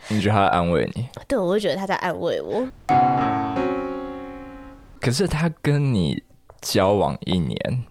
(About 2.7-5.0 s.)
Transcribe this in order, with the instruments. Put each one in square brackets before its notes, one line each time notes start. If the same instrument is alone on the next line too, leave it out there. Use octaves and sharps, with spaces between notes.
[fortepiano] C#2 G#2 B2 [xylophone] F#5
[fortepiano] F#2 A2
F#3 C4 C#4